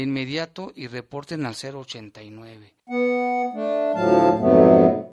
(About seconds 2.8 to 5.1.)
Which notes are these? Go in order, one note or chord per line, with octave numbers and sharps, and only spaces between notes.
B3 F#5
A3 D4
D2 A2 F3 F#3 F5 A5
F2 G#2 C3 F#3 A3 B3